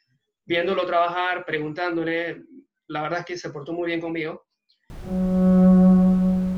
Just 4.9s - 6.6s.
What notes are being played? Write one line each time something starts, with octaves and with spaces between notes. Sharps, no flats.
F#3